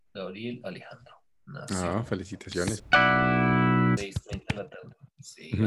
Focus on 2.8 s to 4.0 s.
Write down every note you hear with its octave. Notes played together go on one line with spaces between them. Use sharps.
B1 E4 D5 F#5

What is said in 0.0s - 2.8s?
Gabriel Alejandro. ah, felicitaciones.